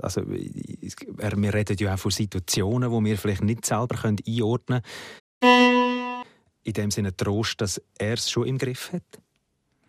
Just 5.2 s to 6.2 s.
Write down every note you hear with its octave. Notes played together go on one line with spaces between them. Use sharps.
B3